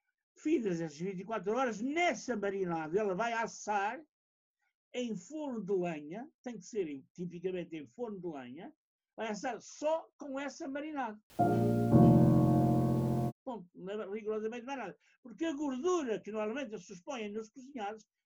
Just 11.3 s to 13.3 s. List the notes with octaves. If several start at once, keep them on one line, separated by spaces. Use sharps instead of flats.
A#1 A#2 G#3 F5
F1 D#2 D#3